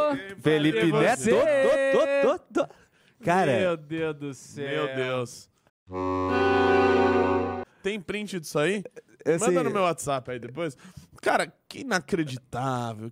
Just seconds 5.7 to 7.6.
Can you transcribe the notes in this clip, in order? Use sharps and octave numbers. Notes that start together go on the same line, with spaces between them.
F#2
B3 G4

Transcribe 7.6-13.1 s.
Tem print disso aí? Esse... Manda no meu WhatsApp aí depois. Cara, que inacreditável.